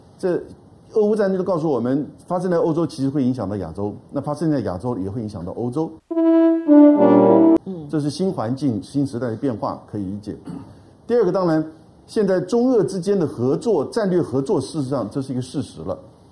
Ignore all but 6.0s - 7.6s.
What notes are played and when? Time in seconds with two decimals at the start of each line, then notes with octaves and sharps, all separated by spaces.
6.10 E4
6.68 D4
6.96 A#2 G3 A#3 C#4 D4
7.25 E4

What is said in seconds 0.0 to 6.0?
这俄乌战争都告诉我们，发生在欧洲其实会影响到亚洲，那发生在亚洲也会影响到欧洲。